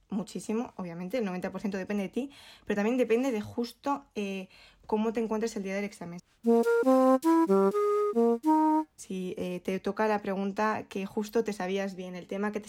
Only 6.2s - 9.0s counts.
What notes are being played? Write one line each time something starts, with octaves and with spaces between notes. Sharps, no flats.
A#3
A#4
C4
E4
G3
G#4
A#3
D#4